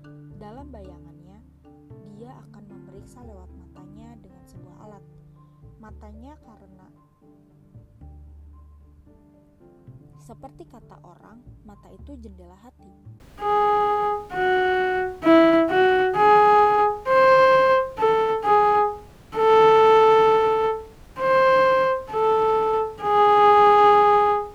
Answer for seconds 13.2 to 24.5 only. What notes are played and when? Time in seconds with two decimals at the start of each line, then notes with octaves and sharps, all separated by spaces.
13.41 G#4
14.33 F#4
15.24 E4
15.70 F#4
16.16 G#4
17.08 C5
17.99 A4
18.45 G#4
19.37 A4
21.20 C5
22.12 A4
23.03 G#4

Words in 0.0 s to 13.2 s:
Dalam bayangannya, dia akan memeriksa lewat matanya dengan sebuah alat. Matanya karena seperti kata orang, mata itu jendela hati.